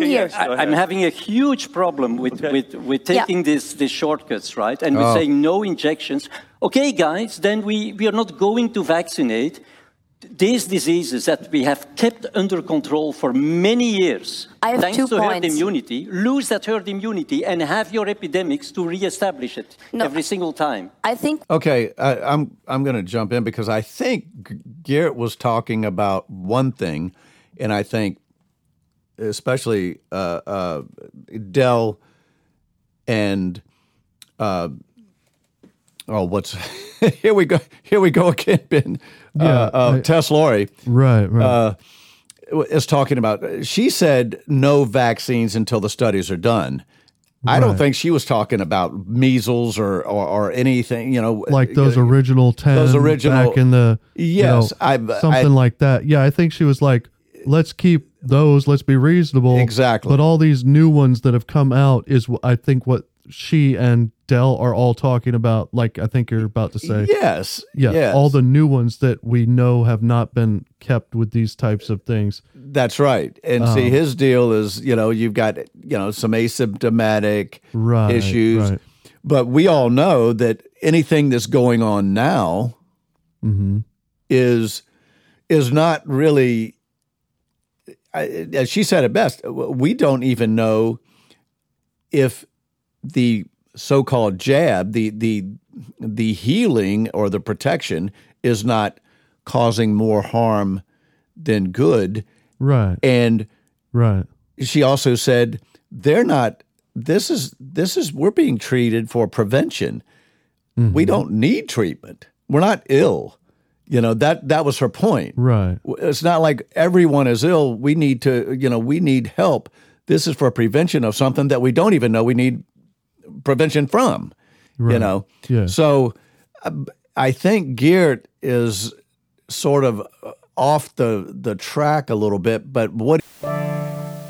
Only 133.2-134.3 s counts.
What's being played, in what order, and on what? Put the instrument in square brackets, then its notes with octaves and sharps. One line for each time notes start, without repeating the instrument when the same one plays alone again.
[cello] D3 F3 [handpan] D5 E5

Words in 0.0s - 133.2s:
In here. yes, go I, I'm having a huge problem with, Okay. with, with Yeah. taking this, these shortcuts, right? And we're Oh. saying no injections. Okay, guys, then we, we are not going to vaccinate these diseases that we have kept under control for many years. I have thanks two to herd immunity, lose that herd immunity and have your epidemics to reestablish it No. every single time. I think Okay, I, I'm I'm going to jump in because I think Garrett was talking about one thing, and I think especially uh, uh, Del and uh, oh, what's here we go here we go again, Ben. Yeah, uh, uh, I- Tess Lawrie Right, right. uh, is talking about. She said no vaccines until the studies are done. I don't think she was talking about measles or, or, or anything, you know, like those uh, original 10 those original- back in the you Yes, know, I- something I- like that yeah i think she was like let's keep those let's be reasonable Exactly. but all these new ones that have come out is i think what she and Del are all talking about like i think you're about to say Yes. yeah yes. all the new ones that we know have not been kept with these types of things That's right. And see, his deal is, you know, you've got, you know, some asymptomatic Right, issues. right. But we all know that anything that's going on now Mm-hmm. is is not really I- as she said it best, we don't even know if the so-called jab, the the the healing or the protection is not causing more harm than good. right And right she also said they're not this is this is we're being treated for prevention. We mm-hmm. don't need treatment. We're not ill. You know, that that was her point. right It's not like everyone is ill. We need to, you know, we need help. This is for prevention of something that we don't even know we need prevention from. You know, Yeah. So uh, I think Geert is sort of uh, off the the track a little bit, but what